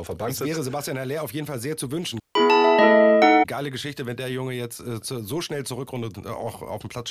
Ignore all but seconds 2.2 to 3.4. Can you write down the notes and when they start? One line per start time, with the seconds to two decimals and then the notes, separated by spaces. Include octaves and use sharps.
2.35 B3 E4 G#4 B5
2.50 A5
2.64 E5
2.79 A3 E4 A4 D#5
3.22 D#4 A4 F#5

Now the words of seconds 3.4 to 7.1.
Geile Geschichte, wenn der Junge jetzt äh, so schnell zurückrundet äh, auch auf dem Platz